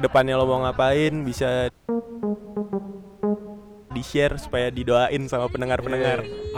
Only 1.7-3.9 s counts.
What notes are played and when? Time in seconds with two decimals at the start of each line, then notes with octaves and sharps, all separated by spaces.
1.89 A#3
2.23 G#3
2.57 G#3
2.73 G3
3.23 G#3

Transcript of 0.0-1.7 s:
depannya lo mau ngapain bisa